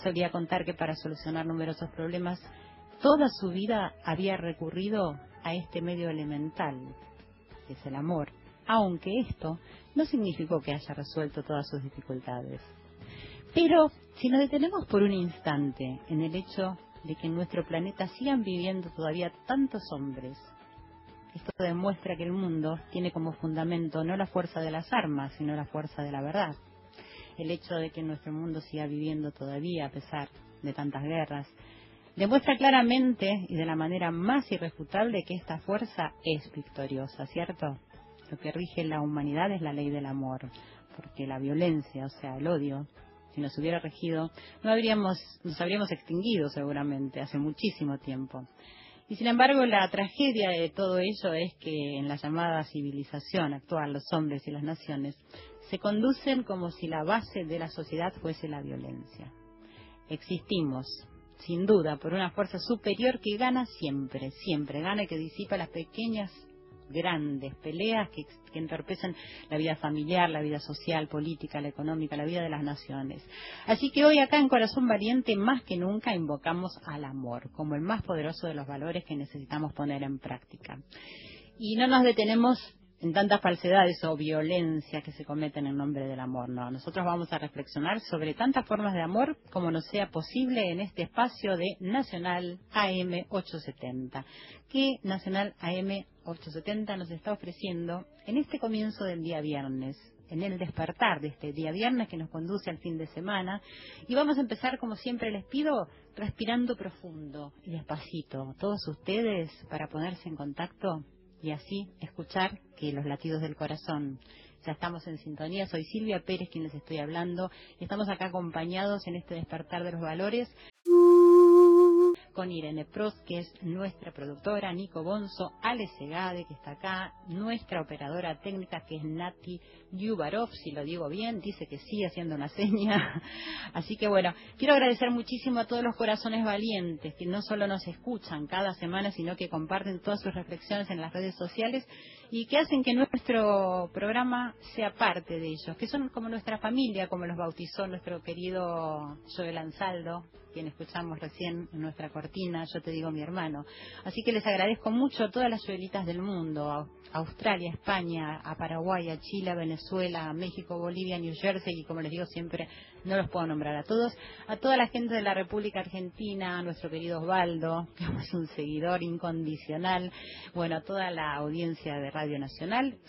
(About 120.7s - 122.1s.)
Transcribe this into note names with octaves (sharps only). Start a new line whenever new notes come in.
F4